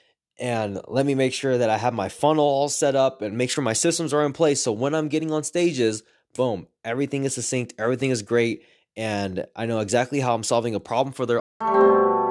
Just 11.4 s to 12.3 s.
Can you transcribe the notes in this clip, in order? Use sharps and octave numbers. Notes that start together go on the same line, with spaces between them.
A3
G3
C4
B2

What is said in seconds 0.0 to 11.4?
and let me make sure that I have my funnel all set up and make sure my systems are in place. So when I'm getting on stages, boom, everything is succinct, everything is great. And I know exactly how I'm solving a problem for their